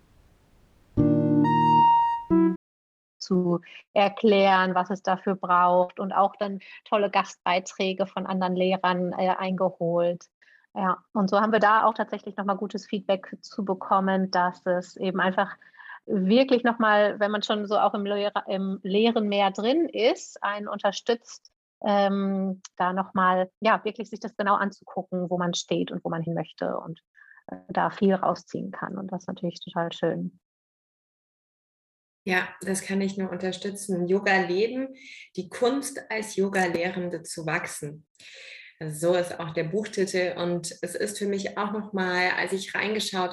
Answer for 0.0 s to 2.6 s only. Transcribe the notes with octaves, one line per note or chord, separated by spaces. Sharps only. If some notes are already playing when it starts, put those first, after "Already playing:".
A#2 D#3 D4
A#5
F#3 E4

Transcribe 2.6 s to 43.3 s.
zu erklären, was es dafür braucht und auch dann tolle Gastbeiträge von anderen Lehrern äh, eingeholt. Ja, und so haben wir da auch tatsächlich nochmal gutes Feedback zu bekommen, dass es eben einfach wirklich nochmal, wenn man schon so auch im, Lehrer, im Lehren mehr drin ist, einen unterstützt, ähm, da nochmal, ja, wirklich sich das genau anzugucken, wo man steht und wo man hin möchte und äh, da viel rausziehen kann. Und das ist natürlich total schön. Ja, das kann ich nur unterstützen. Yoga leben, die Kunst als Yoga-Lehrende zu wachsen. Also so ist auch der Buchtitel und es ist für mich auch nochmal, als ich reingeschaut